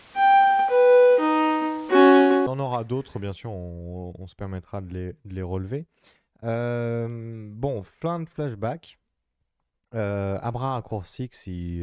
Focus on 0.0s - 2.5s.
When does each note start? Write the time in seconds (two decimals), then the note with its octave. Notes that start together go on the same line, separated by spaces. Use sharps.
0.16 G5
0.70 B4
1.20 D#4
1.90 C#4 F#4